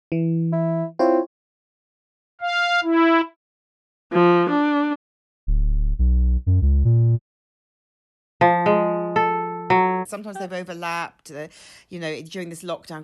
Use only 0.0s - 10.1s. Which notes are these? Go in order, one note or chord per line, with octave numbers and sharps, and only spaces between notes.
E3
E4
C4 E4 F4 C#5
F5
E4
F3
D4
D1
B1
F#2
C#2
A#2
F3
G#3
A4
F#3